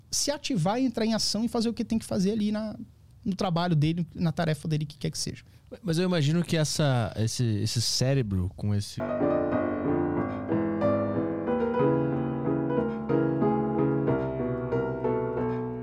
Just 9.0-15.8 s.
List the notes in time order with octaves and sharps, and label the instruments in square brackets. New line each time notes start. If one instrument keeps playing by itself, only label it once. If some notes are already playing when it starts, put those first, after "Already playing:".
Already playing: [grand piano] G1 E5
D#5
F2 D3 D5
D#5
G1 D#5
F2 D3
G#1
G#2 E3
G#1 D5
G#2 E3
D#2 B4
A#4
B4
C#3 E3
D#2
C#3 E3
B4
D2 A#4
C#3 E3 A#4
D2 G#4
C#3 E3
C2 A#4
B2
C2 A#4
B2 A4
B1 A4